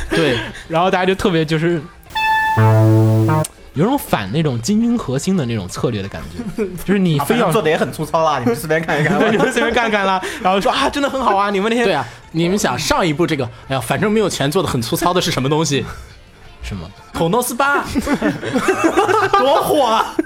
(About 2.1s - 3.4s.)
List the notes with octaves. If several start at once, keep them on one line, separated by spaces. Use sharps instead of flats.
A5
A2
D#3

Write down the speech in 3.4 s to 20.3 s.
有种反那种精英核心的那种策略的感觉， 就是你非要做的也很粗糙啦，你们随便看一看。对，你们随便看看啦，然后说啊，真的很好啊，你们那些对啊，你们想上一部这个，哎呀，反正没有钱做的很粗糙的是什么东西？什么？口诺斯巴，多火啊！